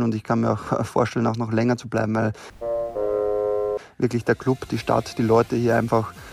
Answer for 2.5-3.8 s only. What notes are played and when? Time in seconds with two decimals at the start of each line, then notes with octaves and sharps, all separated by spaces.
2.61 A#2
2.95 G#2